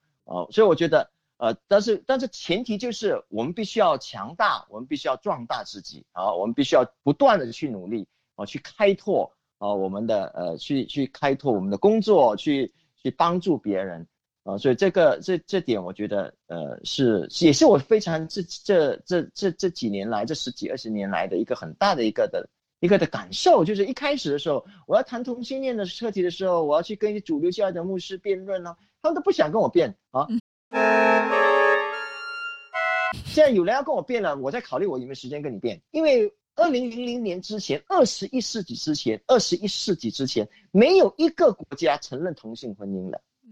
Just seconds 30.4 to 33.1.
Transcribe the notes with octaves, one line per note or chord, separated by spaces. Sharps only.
A3 C4 A#4 G#5 A5
G#4 A4 C#5 D5 A#5
F6
E5 F#5 C6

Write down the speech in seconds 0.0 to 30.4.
哦，所以我觉得，呃，但是但是前提就是我们必须要强大，我们必须要壮大自己啊，我们必须要不断的去努力啊，去开拓啊我们的呃，去去开拓我们的工作，去去帮助别人啊，所以这个这这点我觉得呃是也是我非常这这这这这几年来这十几二十年来的一个很大的一个的。一个的感受就是，一开始的时候，我要谈同性恋的课题的时候，我要去跟一些主流教育的牧师辩论呢，他们都不想跟我辩啊。